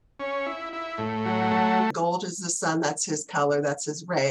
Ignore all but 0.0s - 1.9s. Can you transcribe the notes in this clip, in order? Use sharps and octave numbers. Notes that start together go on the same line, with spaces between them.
C#4
E4
E4
A2
F#3
A3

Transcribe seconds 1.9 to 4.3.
gold is the son, that's his color, that's his ray.